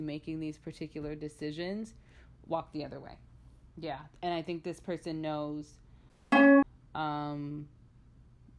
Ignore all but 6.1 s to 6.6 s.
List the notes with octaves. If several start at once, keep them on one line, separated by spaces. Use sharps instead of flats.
C#4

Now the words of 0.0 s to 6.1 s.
making these particular decisions, walk the other way. Yeah, and I think this person knows